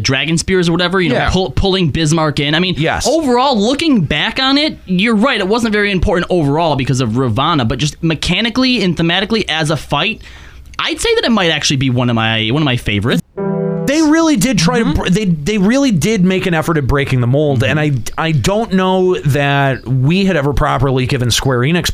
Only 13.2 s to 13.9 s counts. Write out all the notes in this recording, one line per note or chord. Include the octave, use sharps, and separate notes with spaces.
E3 G3